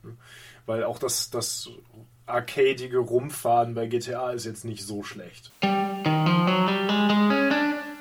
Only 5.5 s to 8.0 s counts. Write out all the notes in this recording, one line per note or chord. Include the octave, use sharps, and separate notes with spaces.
G3
D#3
F3
F#3
G3
G#3
G#3
C#4
D4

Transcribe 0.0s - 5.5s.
Weil auch das, das arcadige Rumfahren bei GTA ist jetzt nicht so schlecht.